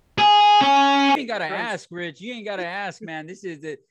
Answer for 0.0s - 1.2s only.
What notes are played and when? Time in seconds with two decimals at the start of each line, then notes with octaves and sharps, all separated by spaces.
0.18 G#4
0.61 C#4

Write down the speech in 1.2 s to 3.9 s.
ain't gotta ask, Rich. You ain't gotta ask, man. This is the